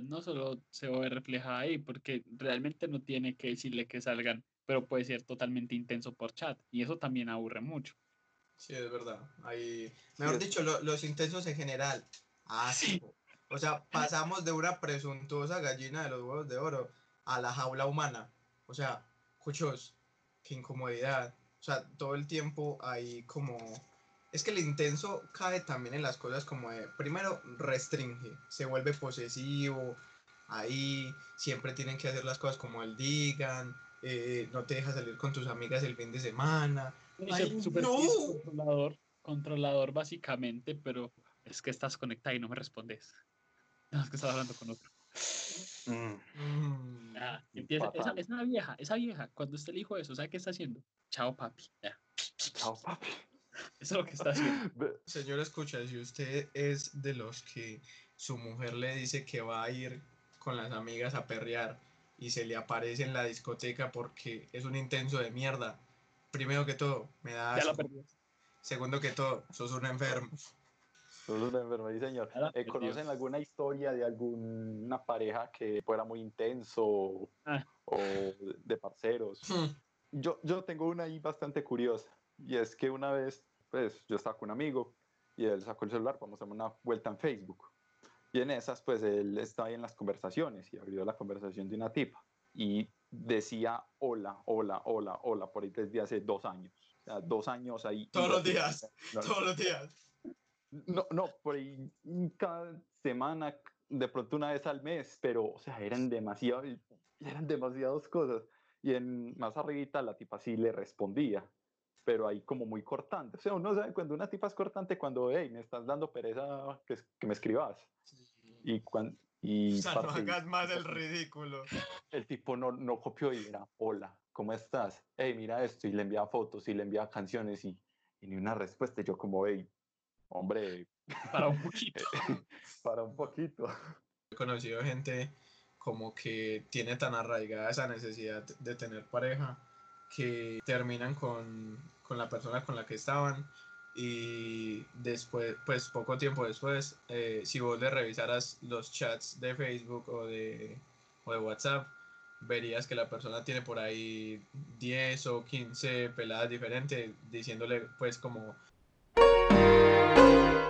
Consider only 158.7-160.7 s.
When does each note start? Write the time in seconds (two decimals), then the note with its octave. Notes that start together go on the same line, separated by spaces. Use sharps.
159.17 D#1 F#4 A#4 C#5
159.50 G2 D#3 F4 G4
160.16 G1 C#4 B4 C5